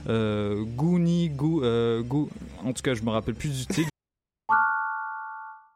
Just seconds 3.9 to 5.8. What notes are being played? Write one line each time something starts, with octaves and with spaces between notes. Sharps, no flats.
A5 C#6 D6 F6 F#6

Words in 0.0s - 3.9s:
Gooni Goo, Goo- En tout cas, je me rappelle plus du titre.